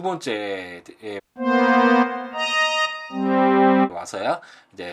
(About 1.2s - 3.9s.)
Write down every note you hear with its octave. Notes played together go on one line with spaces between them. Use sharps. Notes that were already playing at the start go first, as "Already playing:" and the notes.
A#3 B3 C5
D#5 A#5
G3 C4